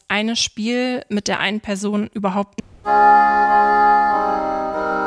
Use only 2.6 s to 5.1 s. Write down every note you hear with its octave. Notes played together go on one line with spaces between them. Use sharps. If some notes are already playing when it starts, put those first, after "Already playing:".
G#3 C#4 F4 G#4
G#3 C#4 F4 G#4
G3 C4 D#4
G3 C4 D#4 A#4